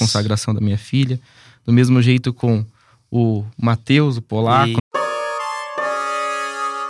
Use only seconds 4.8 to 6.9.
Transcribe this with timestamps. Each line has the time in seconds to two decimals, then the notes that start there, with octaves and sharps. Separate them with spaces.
4.94 A#4 C#5 D5 D#6
5.39 A5 C6
5.78 C#4 G#4 D5 D#6